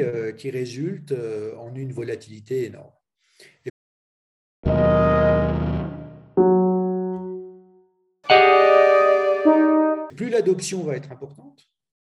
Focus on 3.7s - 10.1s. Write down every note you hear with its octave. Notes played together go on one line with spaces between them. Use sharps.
D#2 B2 F#3 G#3 A#4 D#5
F#3
G4 G#4 D5 D#5 F#5
D#4